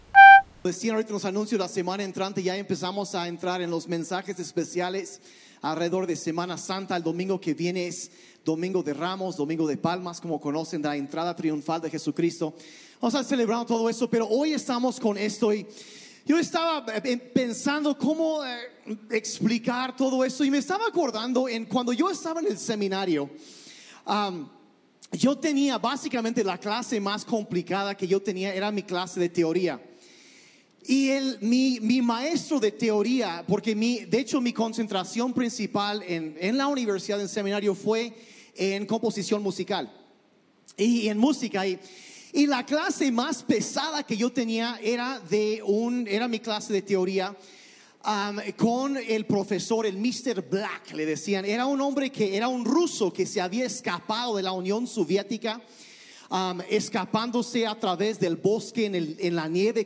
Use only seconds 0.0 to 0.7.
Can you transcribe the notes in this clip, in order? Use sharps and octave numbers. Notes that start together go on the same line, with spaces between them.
G5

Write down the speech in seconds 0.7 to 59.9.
decían ahorita los anuncios, la semana entrante ya empezamos a entrar en los mensajes especiales alrededor de Semana Santa. El domingo que viene es Domingo de Ramos, Domingo de Palmas, como conocen, la entrada triunfal de Jesucristo. Vamos a celebrar todo eso, pero hoy estamos con esto y yo estaba eh, pensando cómo eh, explicar todo eso y me estaba acordando en cuando yo estaba en el seminario. yo tenía básicamente la clase más complicada que yo tenía era mi clase de teoría. Y el, mi, mi, maestro de teoría, porque mi, de hecho mi concentración principal en, en la universidad, en seminario, fue en composición musical y en música. Y, y la clase más pesada que yo tenía era de un, era mi clase de teoría. Um, con el profesor, el Mr. Black, le decían. Era un hombre que era un ruso que se había escapado de la Unión Soviética Escapándose a través del bosque en, la nieve